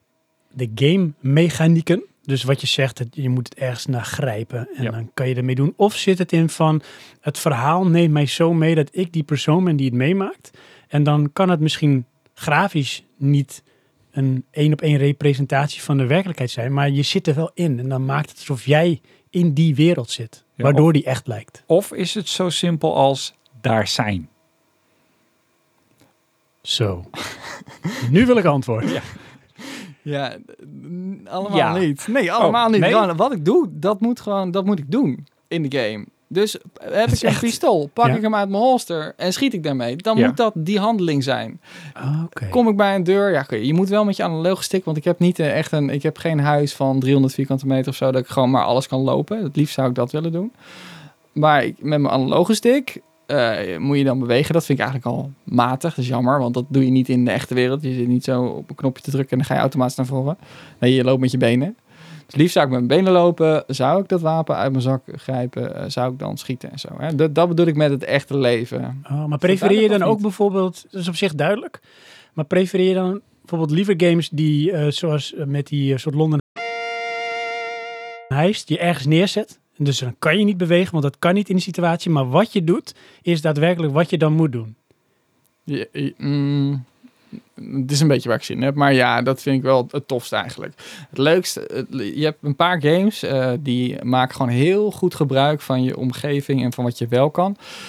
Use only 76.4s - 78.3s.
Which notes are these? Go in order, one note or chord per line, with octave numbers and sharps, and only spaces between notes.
A#4 F5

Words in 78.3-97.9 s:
Heist, je ergens neerzet. Dus dan kan je niet bewegen, want dat kan niet in die situatie. Maar wat je doet, is daadwerkelijk wat je dan moet doen. Mm, het is een beetje waar ik zin in heb, maar ja, dat vind ik wel het tofste eigenlijk. Het leukste, je hebt een paar games eh, die maken gewoon heel goed gebruik van je omgeving en van wat je wel kan.